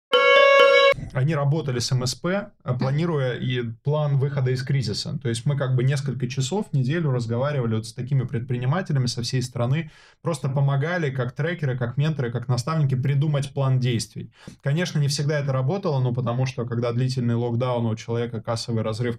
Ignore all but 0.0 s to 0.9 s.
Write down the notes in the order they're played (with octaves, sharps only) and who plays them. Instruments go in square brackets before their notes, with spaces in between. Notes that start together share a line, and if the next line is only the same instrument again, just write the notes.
[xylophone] B4 [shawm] C#5
[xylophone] D5
B4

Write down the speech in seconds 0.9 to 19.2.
они работали с МСП, а планируя и план выхода из кризиса. То есть мы как бы несколько часов неделю разговаривали вот с такими предпринимателями со всей страны, просто помогали как трекеры, как менторы, как наставники придумать план действий. Конечно, не всегда это работало, ну потому что когда длительный локдаун у человека кассовый разрыв